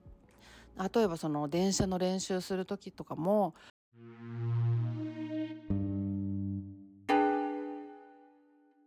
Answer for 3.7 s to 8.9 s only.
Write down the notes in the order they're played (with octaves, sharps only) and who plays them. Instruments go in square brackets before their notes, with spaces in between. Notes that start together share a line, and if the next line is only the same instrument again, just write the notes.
[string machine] A#2
D#4
[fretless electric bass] G2
[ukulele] D4 G#4 B4 G5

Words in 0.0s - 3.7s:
例えばその電車の練習する時とかも